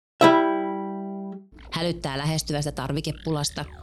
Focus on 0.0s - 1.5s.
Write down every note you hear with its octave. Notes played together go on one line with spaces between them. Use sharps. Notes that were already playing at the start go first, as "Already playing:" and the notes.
G3 E4 E5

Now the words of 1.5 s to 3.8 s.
hälyttää lähestyvästä tarvikepulasta,